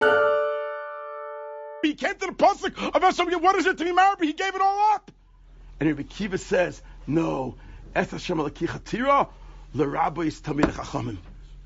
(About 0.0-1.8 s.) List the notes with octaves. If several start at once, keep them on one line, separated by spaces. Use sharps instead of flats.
A4 D5 F6 F#6